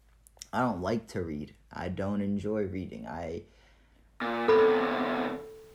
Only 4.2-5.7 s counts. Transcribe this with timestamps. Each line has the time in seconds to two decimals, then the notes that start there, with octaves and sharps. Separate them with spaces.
4.21 A#2
4.48 E2 C3 A4 B5